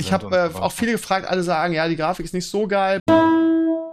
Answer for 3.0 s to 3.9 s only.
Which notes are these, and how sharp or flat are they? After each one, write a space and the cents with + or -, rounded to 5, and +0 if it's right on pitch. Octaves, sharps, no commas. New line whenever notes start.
E4 -20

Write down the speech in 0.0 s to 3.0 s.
Ich habe äh, auch viele gefragt, alle sagen, ja, die Grafik ist nicht so geil